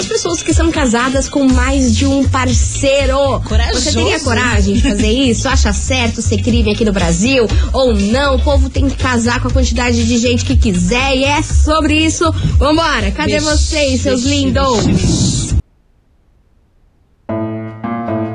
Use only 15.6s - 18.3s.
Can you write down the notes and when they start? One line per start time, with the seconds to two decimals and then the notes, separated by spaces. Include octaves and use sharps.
17.29 A2
17.84 A#2
18.08 A2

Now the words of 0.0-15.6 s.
pessoas que são casadas com mais de um parceiro? Corajoso. Você teria coragem de fazer isso? Acha certo ser crime aqui no Brasil? Ou não? O povo tem que casar com a quantidade de gente que quiser. E é sobre isso. Vambora, cadê vocês, seus lindos?